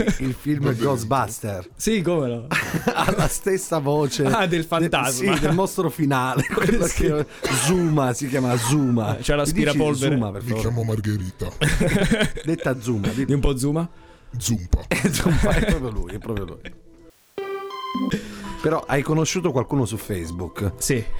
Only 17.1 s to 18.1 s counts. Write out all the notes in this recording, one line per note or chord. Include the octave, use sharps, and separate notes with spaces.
G4
C6
G3 B3 C4